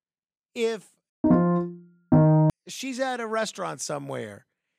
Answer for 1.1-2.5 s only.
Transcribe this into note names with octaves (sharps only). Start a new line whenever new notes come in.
D#4
F3 F4
D#3 D#4